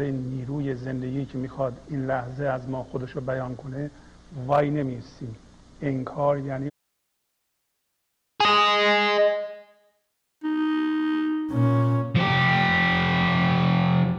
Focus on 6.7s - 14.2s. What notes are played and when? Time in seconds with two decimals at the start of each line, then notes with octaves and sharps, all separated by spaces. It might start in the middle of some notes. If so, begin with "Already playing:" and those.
8.41 G#4 D#5
10.44 D#4
11.51 A#2 C#4
12.16 F3 G4